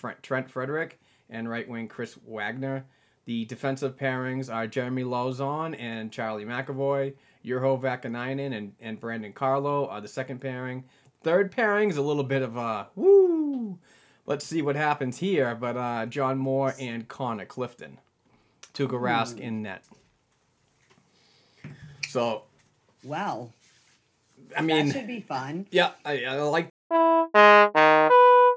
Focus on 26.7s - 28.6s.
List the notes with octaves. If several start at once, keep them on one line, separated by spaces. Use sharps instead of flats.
E4
G#3
D#3
B4